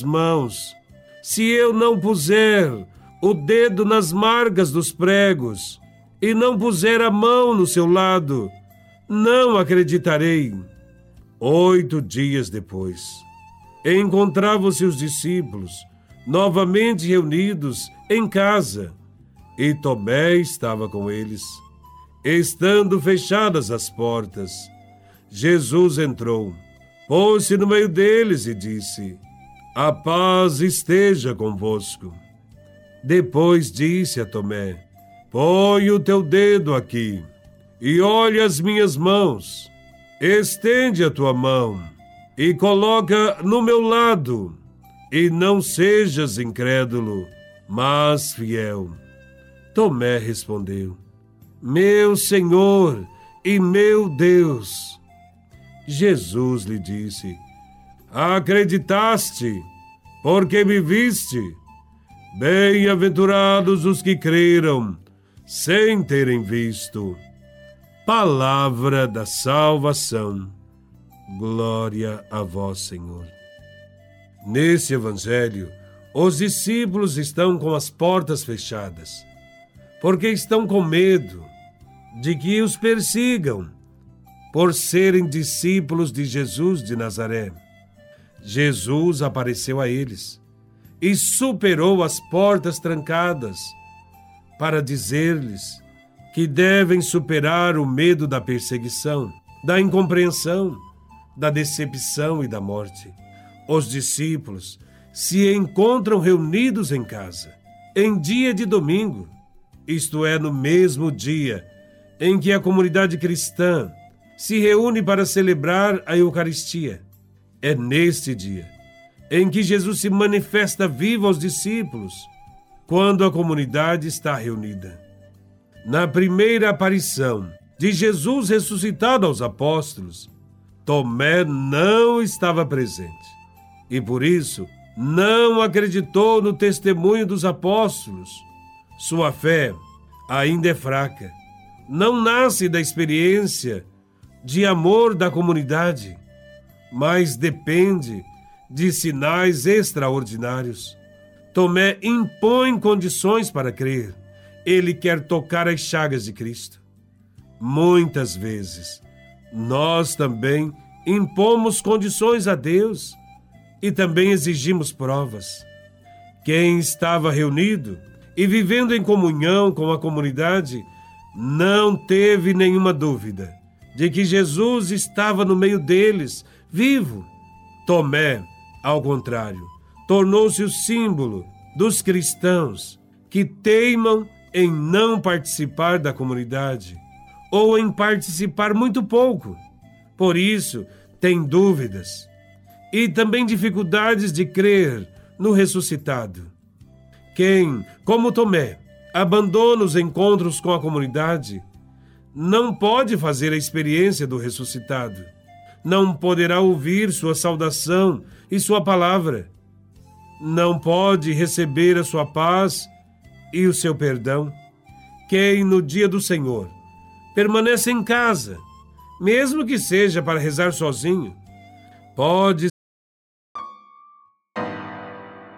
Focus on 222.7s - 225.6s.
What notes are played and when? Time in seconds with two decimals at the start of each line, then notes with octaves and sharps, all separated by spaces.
223.55 C#6 D6
224.56 A1 G2 D#3 B3 D#5 C6